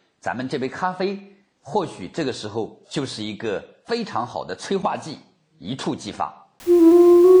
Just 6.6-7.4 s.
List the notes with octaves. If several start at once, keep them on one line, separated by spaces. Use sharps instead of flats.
F4
E4
F4
F#4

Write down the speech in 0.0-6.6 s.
咱们这杯咖啡或许这个时候就是一个非常好的催化剂，一触即发。